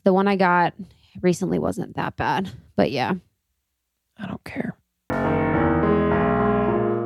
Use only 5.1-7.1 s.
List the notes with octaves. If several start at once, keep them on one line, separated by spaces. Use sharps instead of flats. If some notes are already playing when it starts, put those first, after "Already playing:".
Already playing: F#1
D#3
E2
G#3
B1
G#3
A#2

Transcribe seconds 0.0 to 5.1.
The one I got recently wasn't that bad, but yeah, I don't care.